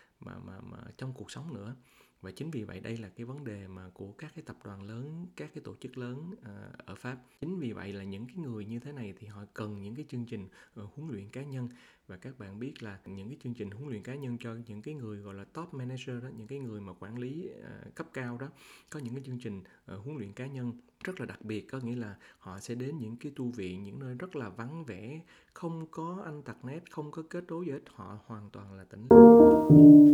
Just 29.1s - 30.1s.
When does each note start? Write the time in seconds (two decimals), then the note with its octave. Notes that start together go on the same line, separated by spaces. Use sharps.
29.11 A#3
29.40 D#4
29.70 D3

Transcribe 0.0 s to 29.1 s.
mà mà mà trong cuộc sống nữa. Và chính vì vậy đây là cái vấn đề mà của các cái tập đoàn lớn, các cái tổ chức lớn à, ở pháp. Chính vì vậy là những cái người như thế này thì họ cần những cái chương trình ờ, huấn luyện cá nhân. Và các bạn biết là những cái chương trình huấn luyện cá nhân cho những cái người gọi là top manager đó, những cái người mà quản lý cấp cao đó, có những cái chương trình ờ, huấn luyện cá nhân rất là đặc biệt. Có nghĩa là họ sẽ đến những cái tu viện những nơi rất là vắng vẻ không có anh tặc nét không có kết nối với họ hoàn toàn là tĩnh